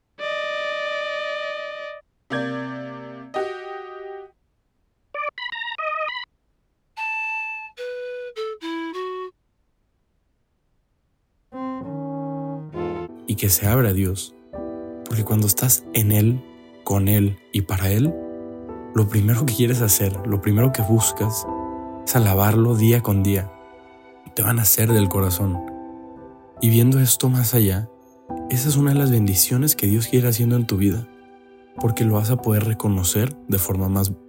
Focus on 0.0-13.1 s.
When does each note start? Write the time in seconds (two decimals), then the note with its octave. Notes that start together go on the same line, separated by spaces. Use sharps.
0.20 D5 D#5
2.30 C3 A#3 D5 G6 G#6
3.34 F#4 G4 D#5
5.14 D5
5.38 B5
5.52 A#5
5.78 D#5
6.08 B5
6.97 A5
7.77 B4
8.36 A4
8.60 E4
8.93 F#4
11.54 C4
11.85 D#3 C#4
12.74 E2 G#2 F4 A4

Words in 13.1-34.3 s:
y que se abre a Dios. Porque cuando estás en Él, con Él y para Él, lo primero que quieres hacer, lo primero que buscas, es alabarlo día con día. Te van a hacer del corazón. Y viendo esto más allá, esa es una de las bendiciones que Dios quiere haciendo en tu vida, porque lo vas a poder reconocer de forma más